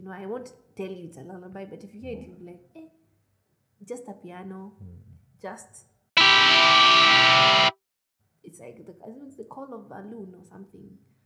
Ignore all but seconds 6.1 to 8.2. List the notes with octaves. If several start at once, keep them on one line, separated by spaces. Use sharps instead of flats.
E4 G4